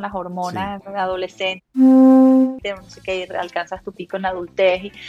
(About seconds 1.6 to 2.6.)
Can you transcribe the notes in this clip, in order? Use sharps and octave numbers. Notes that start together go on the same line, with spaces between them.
C4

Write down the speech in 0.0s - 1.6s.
las hormonas adolescentes